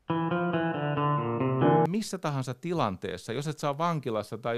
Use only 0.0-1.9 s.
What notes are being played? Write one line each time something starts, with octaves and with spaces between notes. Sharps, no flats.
E3
F3
E3
D3
D3
A#2
C3
D3 E3 A#3 D4